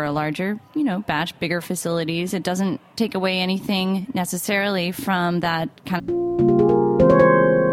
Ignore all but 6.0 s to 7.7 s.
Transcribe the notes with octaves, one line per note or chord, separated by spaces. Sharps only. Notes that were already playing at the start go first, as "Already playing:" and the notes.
Already playing: A#2 F3 A#3 C#4
F4
C#3 G3 A#3 F4
G4
G#4
A#4
E3 G#3 C4 C5
C#5
C5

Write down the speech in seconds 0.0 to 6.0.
a larger, you know, batch, bigger facilities? It doesn't take away anything necessarily from that kind